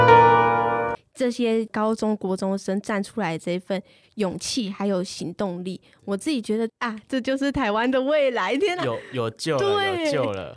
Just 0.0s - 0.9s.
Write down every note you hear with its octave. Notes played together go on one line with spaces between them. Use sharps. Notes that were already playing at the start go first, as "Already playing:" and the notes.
Already playing: A#2 A#3 B4 D5
A#4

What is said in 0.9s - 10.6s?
这些高中国中生站出来这份勇气还有行动力，我自己觉得啊，这就是台湾的未来。天哪，有有救了，对有救了！